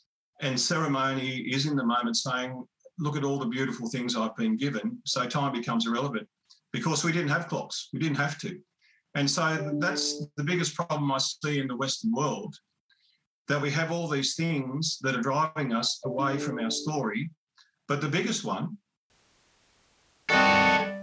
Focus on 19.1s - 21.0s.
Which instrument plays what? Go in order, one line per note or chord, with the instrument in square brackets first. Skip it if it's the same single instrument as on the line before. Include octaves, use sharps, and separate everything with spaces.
[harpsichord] D#3 C4 [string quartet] G3 D5 [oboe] F#4 [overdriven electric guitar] A4 D#5